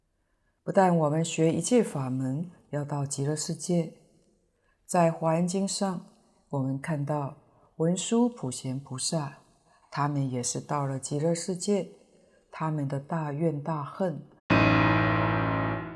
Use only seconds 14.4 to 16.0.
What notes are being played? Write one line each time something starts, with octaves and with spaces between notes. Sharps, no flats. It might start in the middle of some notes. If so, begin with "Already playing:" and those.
A1 F#2 D#4 E4 D#7